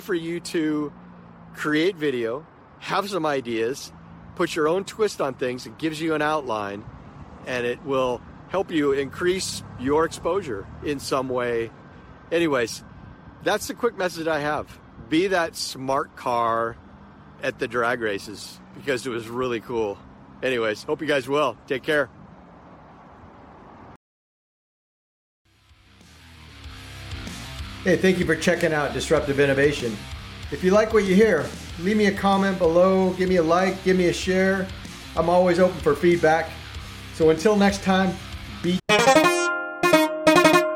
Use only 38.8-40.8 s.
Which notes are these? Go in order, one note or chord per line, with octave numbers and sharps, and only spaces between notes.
G#3
A#3
C4
D#4
F4
F4
D#4
D#4
F4
D#4
F4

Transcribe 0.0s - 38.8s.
for you to create video, have some ideas, put your own twist on things. It gives you an outline, and it will help you increase your exposure in some way. Anyways, that's the quick message I have. Be that smart car at the drag races because it was really cool. Anyways, hope you guys will. Take care. Hey, thank you for checking out Disruptive Innovation. If you like what you hear, leave me a comment below, give me a like, give me a share. I'm always open for feedback. So until next time, be